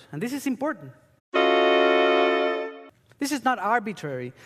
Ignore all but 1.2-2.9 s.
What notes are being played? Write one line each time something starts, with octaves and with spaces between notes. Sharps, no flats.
C#4 F4 F#4 A4 D#5 F5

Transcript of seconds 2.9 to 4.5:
This is not arbitrary.